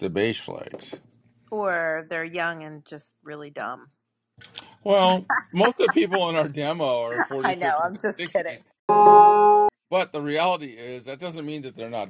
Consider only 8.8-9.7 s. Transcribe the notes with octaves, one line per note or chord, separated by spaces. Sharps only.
G#3
G#3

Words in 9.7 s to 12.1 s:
But the reality is that doesn't mean that they're not